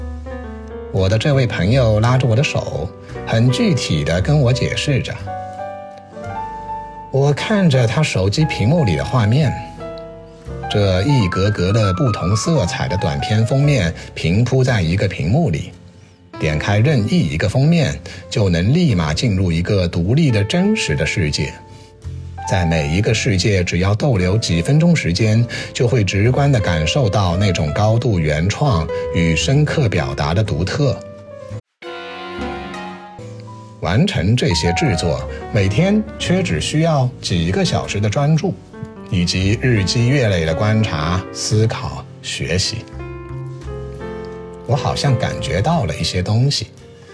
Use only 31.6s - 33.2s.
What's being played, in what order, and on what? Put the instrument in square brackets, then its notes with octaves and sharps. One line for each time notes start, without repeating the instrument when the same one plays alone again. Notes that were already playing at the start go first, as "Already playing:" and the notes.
[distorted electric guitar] F#2 F#5 [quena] F4 [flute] B4
[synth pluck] C#2 B3 [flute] G5
[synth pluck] D#5 [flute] G#5